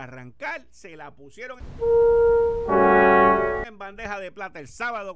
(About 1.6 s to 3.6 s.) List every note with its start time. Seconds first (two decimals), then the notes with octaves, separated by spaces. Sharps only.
1.81 A#4
2.68 G3 A3 C#4 F#4